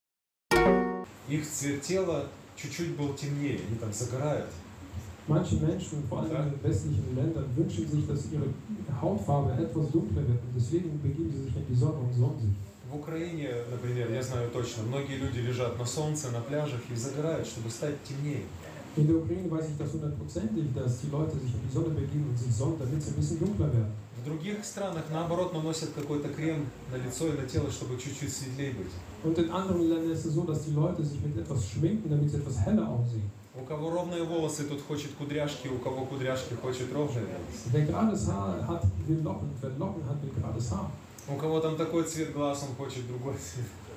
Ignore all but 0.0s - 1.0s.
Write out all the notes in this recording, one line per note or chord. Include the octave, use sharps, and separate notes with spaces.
G#1 F4 F#4 A#4 G#5
F#3 B3 G4